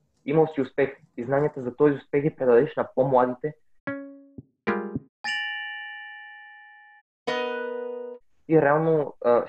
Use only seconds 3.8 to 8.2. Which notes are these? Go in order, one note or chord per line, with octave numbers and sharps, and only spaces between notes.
C#4
G3 G#3 F4 G4 A#4
G#5 A6 A#6 D7 F7 F#7
B3 A#4 B4 D#5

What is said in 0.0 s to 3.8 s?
имал си успех и знанията за този успех ги предадеш на по-младите